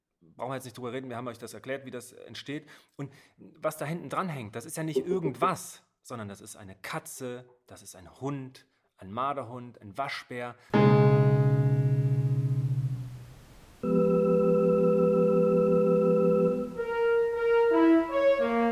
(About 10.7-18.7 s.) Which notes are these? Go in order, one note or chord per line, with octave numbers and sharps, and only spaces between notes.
B1 C#3 G#3
F3 G#3 B3 G4 B4 E6
A#4
A#4
E4
C#5
A#3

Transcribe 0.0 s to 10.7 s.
brauchen wir jetzt nicht drüber reden, wir haben euch das erklärt, wie das entsteht. Und was da hinten dran hängt, das ist ja nicht irgendwas, sondern das ist eine Katze, das ist ein Hund, ein Marderhund, ein Waschbär.